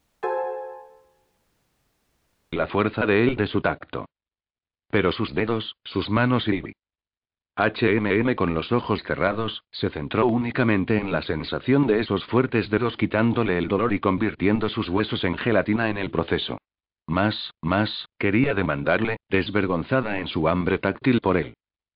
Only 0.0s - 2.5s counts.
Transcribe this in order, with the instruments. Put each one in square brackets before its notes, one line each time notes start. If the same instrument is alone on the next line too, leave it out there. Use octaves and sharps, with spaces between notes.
[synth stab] F#4 A4 C5 G#5 A5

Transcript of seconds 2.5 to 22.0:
la fuerza de él de su tacto. Pero sus dedos, sus manos y... HMM con los ojos cerrados, se centró únicamente en la sensación de esos fuertes dedos quitándole el dolor y convirtiendo sus huesos en gelatina en el proceso. Más, más, quería demandarle, desvergonzada en su hambre táctil por él.